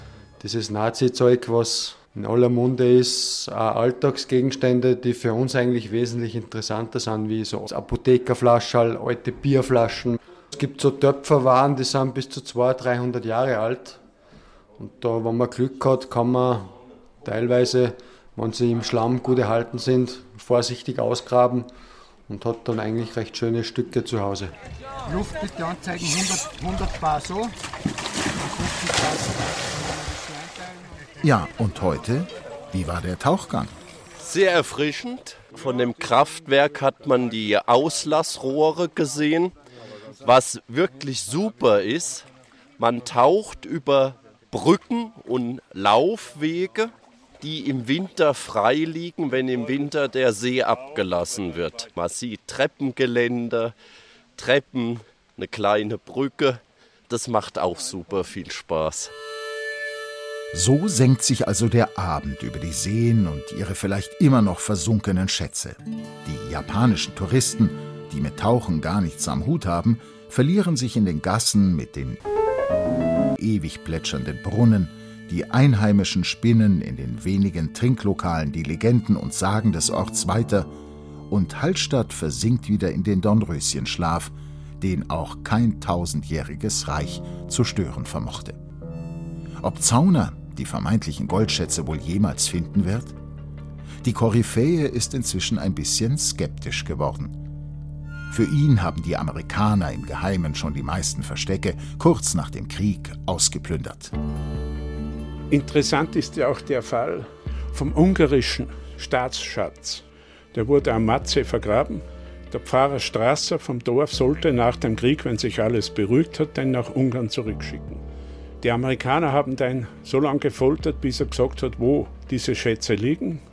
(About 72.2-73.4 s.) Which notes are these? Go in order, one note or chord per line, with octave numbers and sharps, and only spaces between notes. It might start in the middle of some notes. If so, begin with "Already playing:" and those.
G#4
A4
C5
C#5
F#1 D#5
E2 C3
E2 E5
C#3 G#3 C4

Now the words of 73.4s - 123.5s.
ewig plätschernden Brunnen, die Einheimischen spinnen in den wenigen Trinklokalen die Legenden und Sagen des Orts weiter, und Hallstatt versinkt wieder in den Dornröschenschlaf, den auch kein tausendjähriges Reich zu stören vermochte. Ob Zauner die vermeintlichen Goldschätze wohl jemals finden wird? Die Koryphäe ist inzwischen ein bisschen skeptisch geworden. Für ihn haben die Amerikaner im Geheimen schon die meisten Verstecke kurz nach dem Krieg ausgeplündert. Interessant ist ja auch der Fall vom ungarischen Staatsschatz. Der wurde am Matze vergraben. Der Pfarrer Strasser vom Dorf sollte nach dem Krieg, wenn sich alles beruhigt hat, den nach Ungarn zurückschicken. Die Amerikaner haben den so lange gefoltert, bis er gesagt hat, wo diese Schätze liegen,